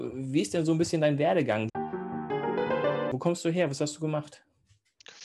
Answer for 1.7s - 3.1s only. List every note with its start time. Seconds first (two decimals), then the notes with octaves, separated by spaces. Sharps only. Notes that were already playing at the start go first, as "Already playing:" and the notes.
1.75 D#2 G4
1.93 F#3
2.12 D#2
2.30 D3 G#4
2.43 A#4
2.47 F#3
2.57 B4
2.66 D#2 C5
2.84 D3 D5